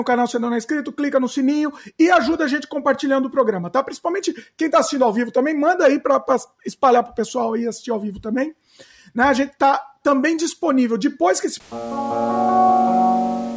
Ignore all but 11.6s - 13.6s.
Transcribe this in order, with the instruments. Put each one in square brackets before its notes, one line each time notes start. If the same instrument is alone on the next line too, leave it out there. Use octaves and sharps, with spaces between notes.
[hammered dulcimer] A#2
C#4
A#2
F#4
F#4
A#2
F#3